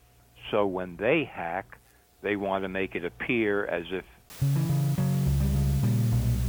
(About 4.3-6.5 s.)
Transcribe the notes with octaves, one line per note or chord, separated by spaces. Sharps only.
C#3
E3
C#3
C#3 F#3
C#2
G3
C#3
A#2 G3
B1